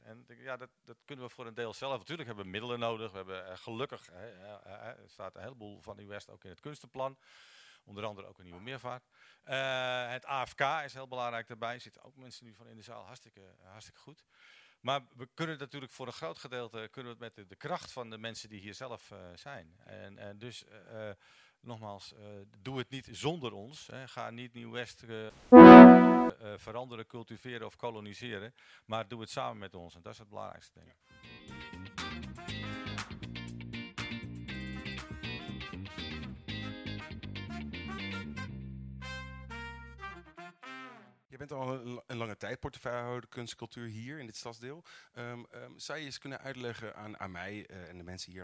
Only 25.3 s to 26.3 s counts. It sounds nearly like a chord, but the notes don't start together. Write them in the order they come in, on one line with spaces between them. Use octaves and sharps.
B3 E4 F#3